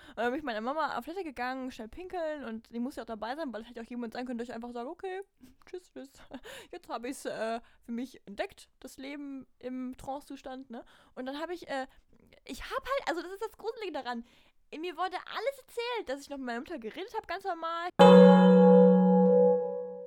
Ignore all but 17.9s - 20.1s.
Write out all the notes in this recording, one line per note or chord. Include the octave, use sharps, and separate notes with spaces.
F#3 A#4 B4 C#5 G#5